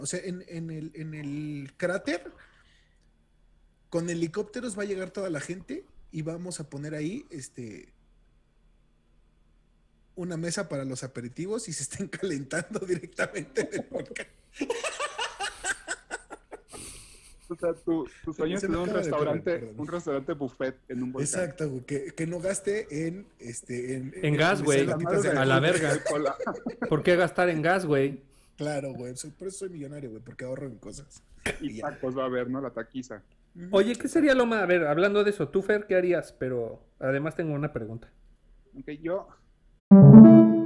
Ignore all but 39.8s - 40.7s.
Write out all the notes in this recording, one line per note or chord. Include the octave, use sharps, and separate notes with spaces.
G3
C#3
A3
E4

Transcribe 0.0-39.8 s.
O sea, en, el, en el cráter, con helicópteros va a llegar toda la gente y vamos a poner ahí este, una mesa para los aperitivos y se estén calentando directamente en el volcán. O sea, tu, sueño es tener un restaurante, un restaurante buffet en un volcán. Exacto, güey, que, no gaste en este en, gas, güey. A la verga. ¿Por qué gastar en gas, güey? Claro, güey. Por eso soy millonario, güey, porque ahorro en cosas. Y, tacos va a haber, ¿no? La taquiza. Oye, ¿qué sería lo más? A ver, hablando de eso, tú, Fer, ¿qué harías? Pero además tengo una pregunta. Ok, yo.